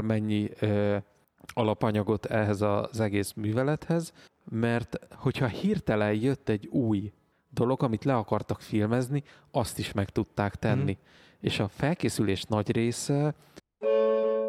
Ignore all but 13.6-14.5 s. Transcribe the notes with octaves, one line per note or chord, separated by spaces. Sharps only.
A3 C#5